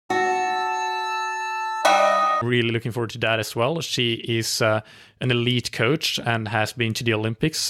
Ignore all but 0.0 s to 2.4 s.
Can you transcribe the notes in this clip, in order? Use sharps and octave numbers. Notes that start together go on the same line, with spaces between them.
F#4 A5 E6
G3 F#4 D#5 E5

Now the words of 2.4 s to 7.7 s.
really looking forward to that as well. She is uh, an elite coach and has been to the Olympics